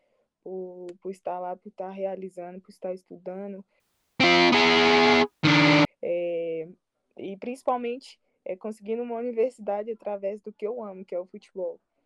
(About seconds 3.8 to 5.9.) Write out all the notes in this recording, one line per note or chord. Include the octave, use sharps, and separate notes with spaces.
C4 F4
B3 G#4
D#3 D4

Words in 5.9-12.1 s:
é, e principalmente é, conseguindo uma universidade através do que eu amo, que é o futebol.